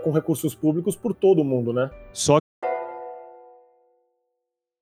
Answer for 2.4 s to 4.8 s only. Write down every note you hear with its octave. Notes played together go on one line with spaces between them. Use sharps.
F4 B4 C5 E5 F#5 A5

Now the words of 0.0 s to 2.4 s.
com recursos públicos por todo o mundo, né? Só